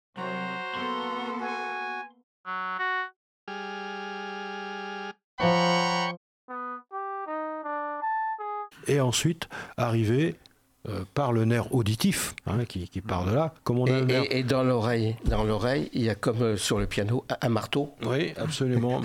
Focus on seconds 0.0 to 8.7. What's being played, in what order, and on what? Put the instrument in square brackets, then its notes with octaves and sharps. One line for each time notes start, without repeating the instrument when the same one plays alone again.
[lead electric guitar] C2 [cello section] F#3 [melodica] F#4 A#5 [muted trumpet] C5
[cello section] A#3 B3 A4 [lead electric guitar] C6
[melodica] F#4 [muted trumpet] G#5
[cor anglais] F#3
F#4
[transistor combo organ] G3 G#4 F6
[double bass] F3 [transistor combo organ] C#5 G5 C#6 [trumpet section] F#5 A#5 B5
[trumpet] B3
G4
D#4
D4
A5
G#4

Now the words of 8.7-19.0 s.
et ensuite arriver euh, par le nerf auditif, hein, qui, qui part de là. Comme on a et, le nerf- et- et dans l'oreille, dans l'oreille, il y a comme euh, sur le piano un- marteau. Oui, absolument.